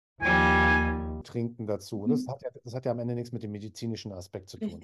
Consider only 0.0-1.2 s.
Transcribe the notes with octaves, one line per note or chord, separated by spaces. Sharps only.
D#2 F3 G3 G#5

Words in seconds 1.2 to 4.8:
trinken dazu? Das mhm. hat ja, das hat ja am Ende nichts mit dem medizinischen Aspekt zu tun.